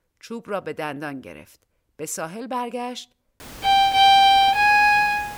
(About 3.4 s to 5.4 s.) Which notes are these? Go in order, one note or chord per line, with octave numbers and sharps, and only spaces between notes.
G5
G5
G#5